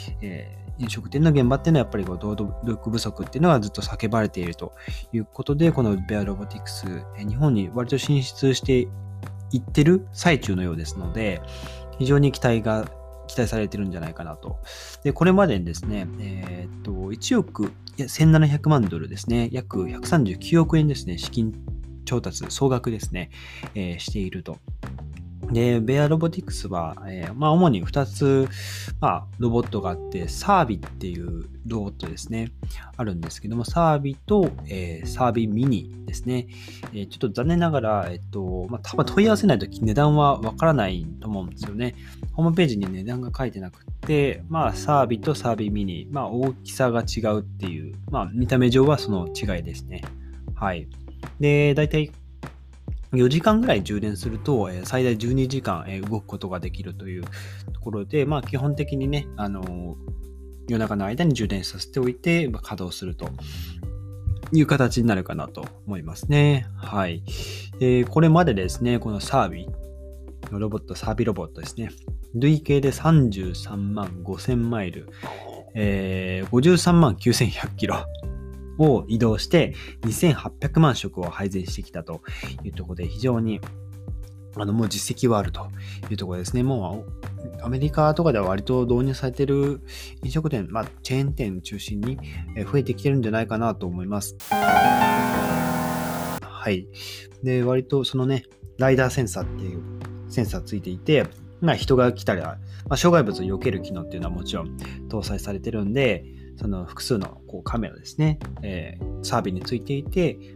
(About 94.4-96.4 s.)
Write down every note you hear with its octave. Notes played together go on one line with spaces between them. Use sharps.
G#3 G5
F5
F#1 F#5
G5
B2 G#5
G#3 A5
B2
F#1
E2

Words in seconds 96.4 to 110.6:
はい。で、割とそのね、ライダーセンサーっていうセンサーついていて、まあ、人が来たら、まあ、障害物を避ける機能っていうのはもちろん搭載されてるんで、その複数のこうカメラですね、えー、サービスについていて、